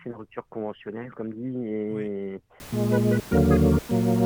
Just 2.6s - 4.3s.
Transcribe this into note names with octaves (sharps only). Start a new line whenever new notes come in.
A#2 G#3
B4
B4
D#2 D3 F#3 A#3 A#4
G#4
A#2 F#3 A#3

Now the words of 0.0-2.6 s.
fait une rupture conventionnelle, comme dit, et